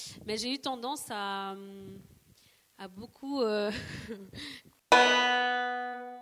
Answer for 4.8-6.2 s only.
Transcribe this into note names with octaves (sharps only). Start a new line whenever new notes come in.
B3